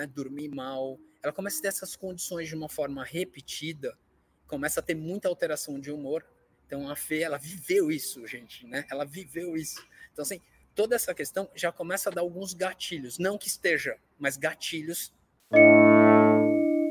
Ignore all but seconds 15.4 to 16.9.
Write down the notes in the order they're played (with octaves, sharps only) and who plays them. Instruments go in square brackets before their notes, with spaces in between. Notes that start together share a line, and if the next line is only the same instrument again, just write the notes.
[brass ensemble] A2 A3 [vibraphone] D4 E4 [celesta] D#5 C#7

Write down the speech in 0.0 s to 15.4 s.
Dormir mal, ela começa a ter essas condições de uma forma repetida começa a ter muita alteração de humor. Então a Fê, ela viveu isso, gente, né? Ela viveu isso. Então, assim, toda essa questão já começa a dar alguns gatilhos, não que esteja, mas gatilhos